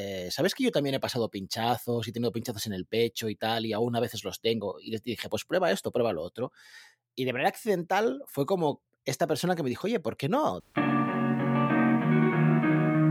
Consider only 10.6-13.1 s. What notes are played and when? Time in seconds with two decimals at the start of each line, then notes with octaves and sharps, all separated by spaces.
10.77 C#3 F#3 A#3 D4
11.07 C#3 F#3 A#3
11.39 C#3 F#3 A#3
11.55 D4
11.70 C#3 F#3 A#3 D#4
12.01 D#3 F#3 A#3
12.11 F#4
12.22 F#4
12.32 D#3 F#3 A#3 F4
12.48 E4
12.63 D#3 F#3 A#3 D#4
12.95 D#3